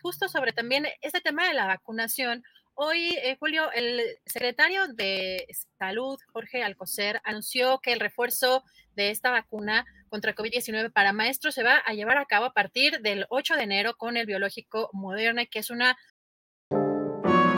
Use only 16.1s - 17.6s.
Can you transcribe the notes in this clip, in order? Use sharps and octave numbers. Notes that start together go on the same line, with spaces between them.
D3 G#3 G4 A4 C5 F5
G#2 F3 F#3 B3 C#5 D5